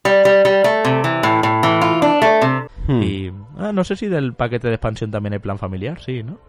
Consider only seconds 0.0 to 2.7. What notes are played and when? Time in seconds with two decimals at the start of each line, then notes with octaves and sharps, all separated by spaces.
0.05 G3
0.25 G3
0.45 G3
0.64 A3
0.85 C3
1.04 E3
1.23 A2
1.43 A2
1.63 E3
1.81 F4
2.02 D4
2.22 A3
2.42 C3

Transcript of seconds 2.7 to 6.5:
Hmm. Y ah, no sé si del paquete de expansión también hay plan familiar, sí, ¿no?